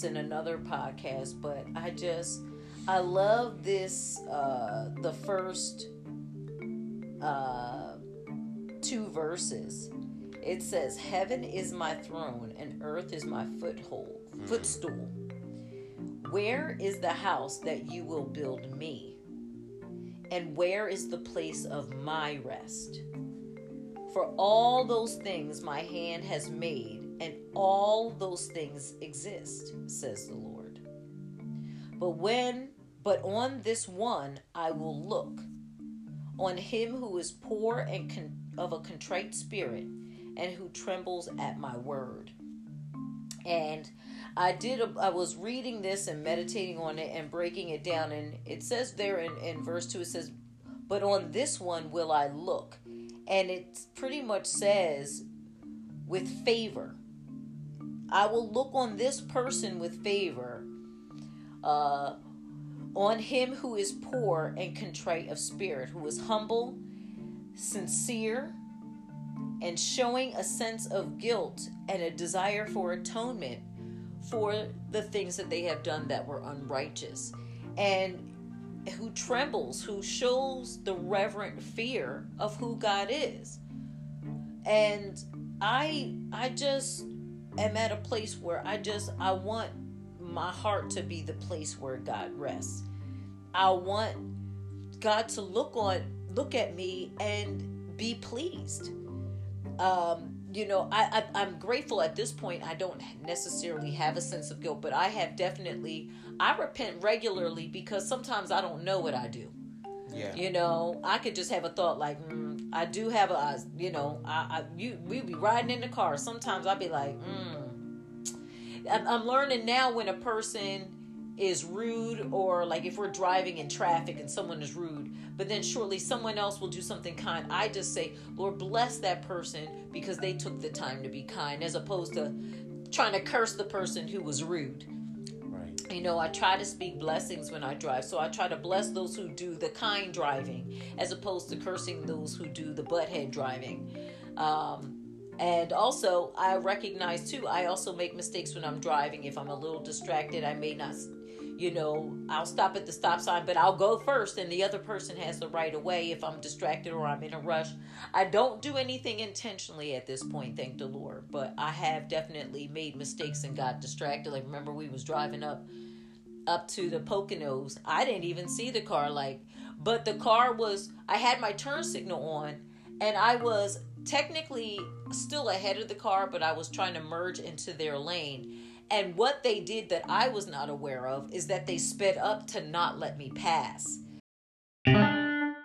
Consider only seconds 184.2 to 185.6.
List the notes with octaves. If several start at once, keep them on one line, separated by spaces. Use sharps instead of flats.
C3
G#3
D4